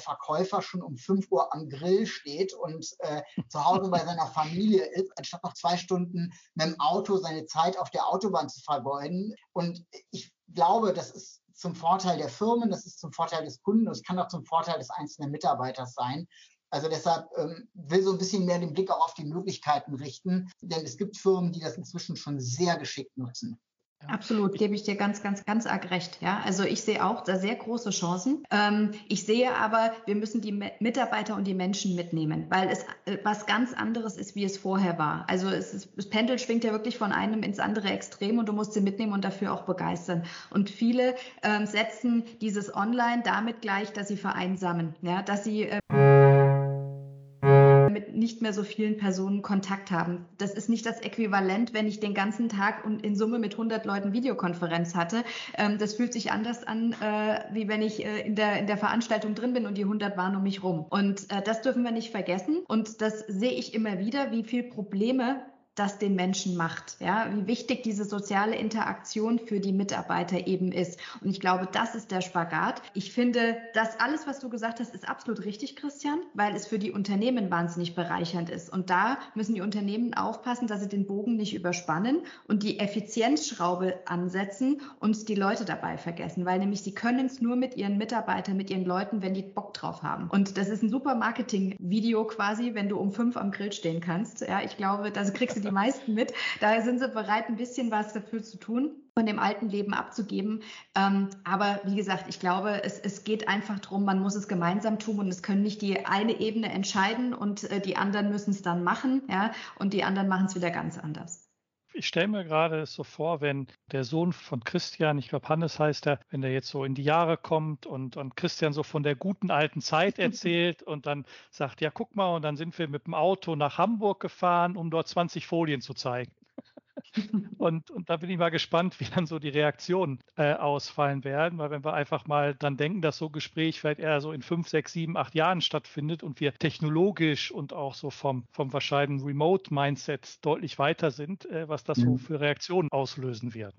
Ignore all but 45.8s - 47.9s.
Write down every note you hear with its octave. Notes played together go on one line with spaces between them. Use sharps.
C#3
C#3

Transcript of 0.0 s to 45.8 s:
Verkäufer schon um fünf Uhr am Grill steht und äh, zu Hause bei seiner Familie ist, anstatt noch zwei Stunden mit dem Auto seine Zeit auf der Autobahn zu vergeuden. Und ich glaube, das ist zum Vorteil der Firmen, das ist zum Vorteil des Kunden und es kann auch zum Vorteil des einzelnen Mitarbeiters sein. Also deshalb ähm, will so ein bisschen mehr den Blick auch auf die Möglichkeiten richten, denn es gibt Firmen, die das inzwischen schon sehr geschickt nutzen. Absolut, gebe ich dir ganz, ganz, ganz arg recht. Ja, also ich sehe auch da sehr große Chancen. Ähm, ich sehe aber, wir müssen die Mitarbeiter und die Menschen mitnehmen, weil es äh, was ganz anderes ist, wie es vorher war. Also es ist, das Pendel schwingt ja wirklich von einem ins andere Extrem und du musst sie mitnehmen und dafür auch begeistern. Und viele ähm, setzen dieses Online damit gleich, dass sie vereinsamen, ja, dass sie äh,